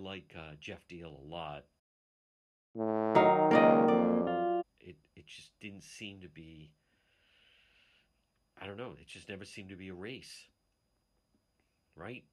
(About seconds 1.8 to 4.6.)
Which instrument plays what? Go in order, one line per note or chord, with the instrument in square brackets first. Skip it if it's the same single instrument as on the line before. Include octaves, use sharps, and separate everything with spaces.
[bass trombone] A2
[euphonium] D#3 [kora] F#3 D#4 F5
[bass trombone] C#2 [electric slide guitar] A#3 [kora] A#4 D5 D#5
[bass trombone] F2 [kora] D5
[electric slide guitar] F4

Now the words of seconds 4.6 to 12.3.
It it just didn't seem to be. I don't know. It just never seemed to be a race. Right?